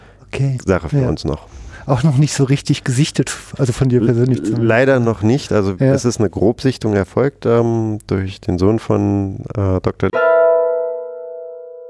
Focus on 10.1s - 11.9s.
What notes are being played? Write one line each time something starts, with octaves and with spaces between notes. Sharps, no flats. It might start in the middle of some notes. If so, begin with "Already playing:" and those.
A#4 B4 E5 A5 F6